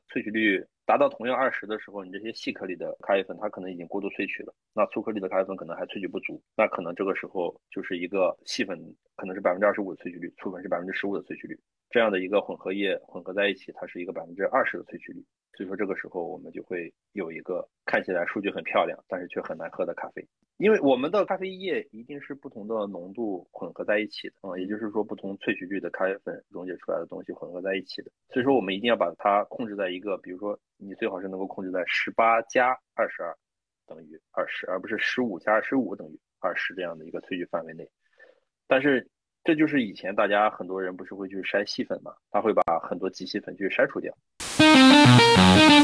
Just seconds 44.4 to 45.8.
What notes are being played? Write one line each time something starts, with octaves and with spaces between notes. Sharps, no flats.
D#4
C4
D4
B2
A#4
F#2
D#4
D4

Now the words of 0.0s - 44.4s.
萃取率达到同样二十的时候，你这些细颗粒的咖啡粉它可能已经过度萃取了，那粗颗粒的咖啡粉可能还萃取不足，那可能这个时候就是一个细粉可能是百分之二十五的萃取率，粗粉是百分之十五的萃取率，这样的一个混合液混合在一起，它是一个百分之二十的萃取率。所以说这个时候我们就会有一个看起来数据很漂亮，但是却很难喝的咖啡。因为我们的咖啡液一定是不同的浓度混合在一起的啊，也就是说不同萃取率的咖啡粉溶解出来的东西混合在一起的。所以说我们一定要把它控制在一个，比如说你最好是能够控制在十八加二十二等于二十，而不是十五加二十五等于二十这样的一个萃取范围内。但是这就是以前大家很多人不是会去筛细粉嘛，他会把很多极细粉去筛除掉，